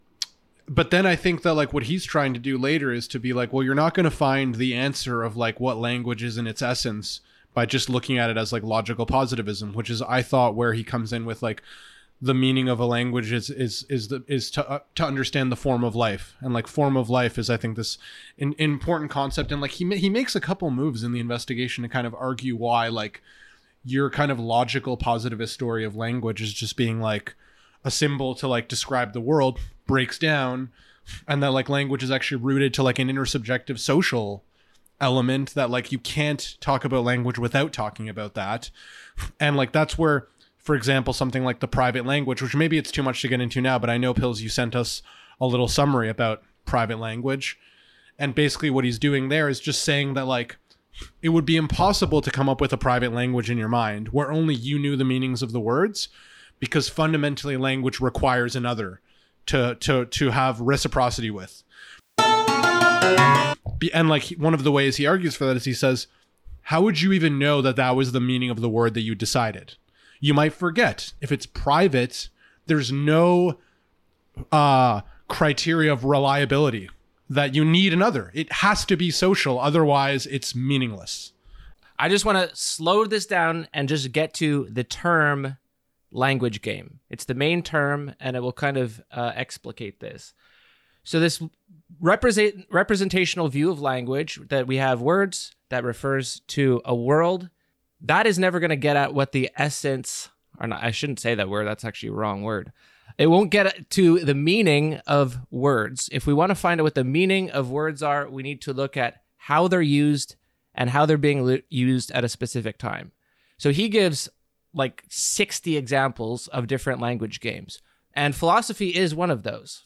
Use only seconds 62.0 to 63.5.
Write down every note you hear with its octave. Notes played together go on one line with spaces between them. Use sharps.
A4
C#4
F4
F4
F#3
C#3
D4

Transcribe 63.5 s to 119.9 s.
And like one of the ways he argues for that is he says how would you even know that that was the meaning of the word that you decided? You might forget. If it's private there's no uh criteria of reliability that you need another. It has to be social otherwise it's meaningless I just want to slow this down and just get to the term language game. It's the main term, and it will kind of uh, explicate this. So this represent representational view of language that we have words that refers to a world that is never going to get at what the essence or not, I shouldn't say that word that's actually a wrong word. It won't get to the meaning of words. If we want to find out what the meaning of words are, we need to look at how they're used and how they're being used at a specific time. So he gives like 60 examples of different language games. And philosophy is one of those.